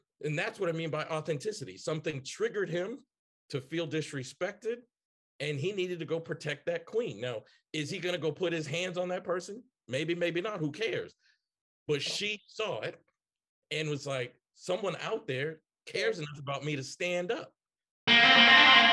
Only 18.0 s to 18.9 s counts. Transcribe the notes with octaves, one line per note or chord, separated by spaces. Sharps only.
A#3
C4
A#3
C4
D4
C4
A#3